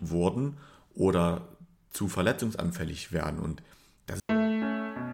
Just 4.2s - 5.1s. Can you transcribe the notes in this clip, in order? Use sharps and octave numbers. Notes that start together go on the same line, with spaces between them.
A3
C#4
B2